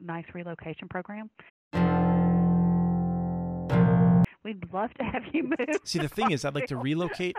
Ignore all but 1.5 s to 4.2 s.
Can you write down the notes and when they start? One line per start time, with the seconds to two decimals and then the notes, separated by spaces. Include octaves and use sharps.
1.73 F1 F2 F3 D4
3.69 C2 A#2 F3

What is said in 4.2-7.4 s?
We'd love to have you move. See, the thing is, I'd like to relocate